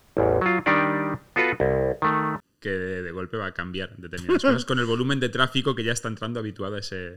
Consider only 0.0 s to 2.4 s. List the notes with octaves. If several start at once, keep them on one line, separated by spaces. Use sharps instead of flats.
A1 E2
F#3 F4
D#3 G3 D4 D#4 G4 D5
B3 F4 F#4 A4 B4
C2
D#3 A3